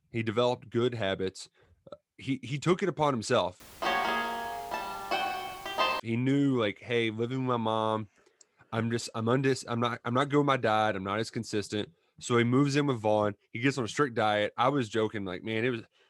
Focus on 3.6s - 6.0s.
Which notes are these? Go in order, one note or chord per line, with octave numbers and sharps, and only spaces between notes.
F3 A#3 F#4 G4 C#5
A#3 G#4
G3 A5
F#4 F#5 G5
G4
D#4 G4 C5 A5